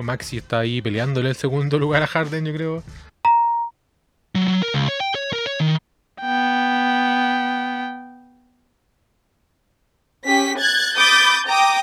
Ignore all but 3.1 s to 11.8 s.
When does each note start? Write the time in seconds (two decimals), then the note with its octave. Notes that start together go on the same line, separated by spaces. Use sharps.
3.25 A#5
4.35 F#3
4.48 F#3
4.63 A#4
4.74 C#2
4.88 C#5
5.00 G5
5.15 C#5
5.33 A#4
5.46 C#5
5.60 D#3
6.21 B3 G5
10.25 C#4 G4 B6
10.58 F#6 G#6 A6
10.96 B5 D6 D#6 G6 A6
11.47 G5 A#5 D6 D#6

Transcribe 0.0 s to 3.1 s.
Maxi está ahí peleándole el segundo lugar a Harden, yo creo,